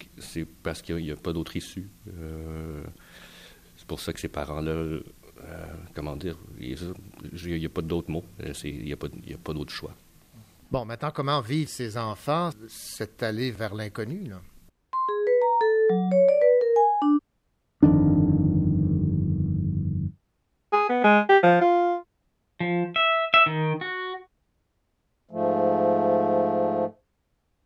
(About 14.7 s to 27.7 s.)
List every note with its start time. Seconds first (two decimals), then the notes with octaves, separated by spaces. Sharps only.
14.93 C6
15.09 G#4
15.27 B4
15.42 A#5
15.61 A4
15.89 F#3
16.11 C#5
16.29 D5
16.42 B4
16.61 A#4
16.76 G#5
17.02 D4
17.83 G1 F2 D#3 D4
20.73 G#4
20.89 B3
21.04 G#3
21.29 G4
21.43 F3
21.61 F4
22.60 F3
22.96 E5
23.34 E5
23.46 D#3
23.81 F#4
25.31 G#2 F3 A3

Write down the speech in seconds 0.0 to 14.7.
c'est parce qu'il n'y a, pas d'autre issue. Euh, c'est pour ça que ces parents-là, euh, comment dire, il n'y a pas d'autre mot, Euh, il n'y a pas, pas d'autre choix. Bon, maintenant, comment vivent ces enfants cette allée vers l'inconnu? là?